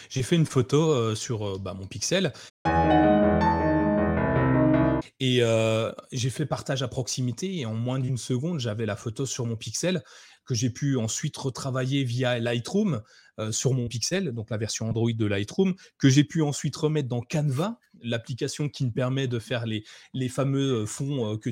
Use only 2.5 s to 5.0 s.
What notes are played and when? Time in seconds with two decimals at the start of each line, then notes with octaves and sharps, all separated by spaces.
2.65 E2 G#5
2.84 D#3
2.90 F#5
3.03 G#3
3.23 E2
3.41 E2 A5
3.60 D#3
3.79 G#3
3.98 E2
4.17 C2
4.36 C3
4.54 D#3
4.73 C2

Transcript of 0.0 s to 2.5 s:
J'ai fait une photo euh, sur euh, bah, mon Pixel